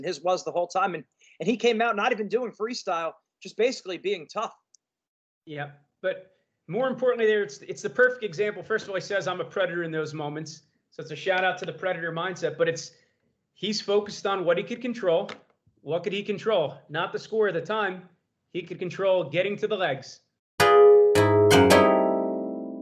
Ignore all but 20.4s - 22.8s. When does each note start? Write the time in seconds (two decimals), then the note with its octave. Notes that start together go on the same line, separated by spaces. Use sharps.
20.60 F4 G#4 B4 D5
21.15 G#2 E4
21.51 F#2 A#3 C5 F#5 C6
21.70 G3 A3 C4 D#4 E4 C#5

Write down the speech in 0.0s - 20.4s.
And his was the whole time. And and he came out not even doing freestyle, just basically being tough. Yeah. But more importantly, there it's it's the perfect example. First of all, he says I'm a predator in those moments. So it's a shout out to the predator mindset, but it's he's focused on what he could control. What could he control? Not the score at the time. He could control getting to the legs.